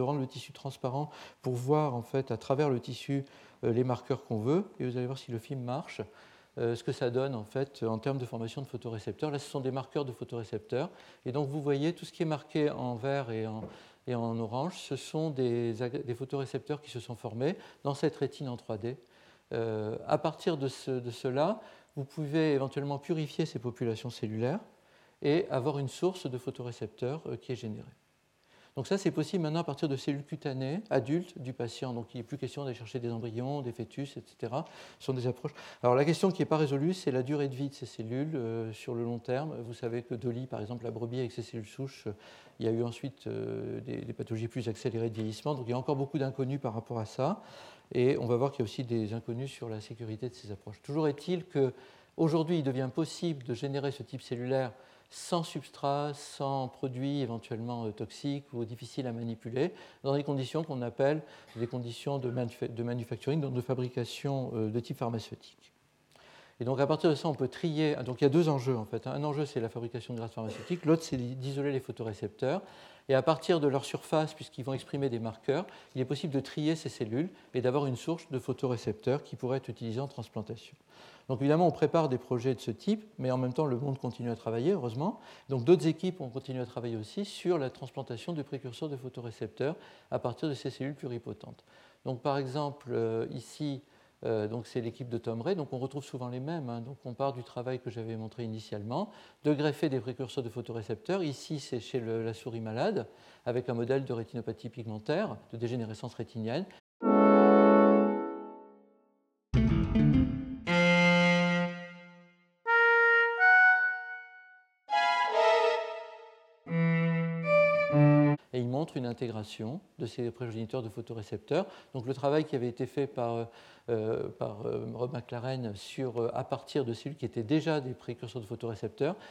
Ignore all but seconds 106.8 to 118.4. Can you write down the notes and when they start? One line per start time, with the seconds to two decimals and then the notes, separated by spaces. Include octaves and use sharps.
107.04 G#3 B3 C#4 E4 F#4 A4
109.54 C2 B2 F#3 A3
109.67 G#1 C#2 E3
109.83 F#1
109.95 D3 A3
110.12 D#1 A#1 C4
110.67 F3
112.68 A#4
113.40 F#5
114.91 F5 G#5 B5
115.31 A4 A#4 D#5 E5
116.69 E3
117.45 D5
117.91 D3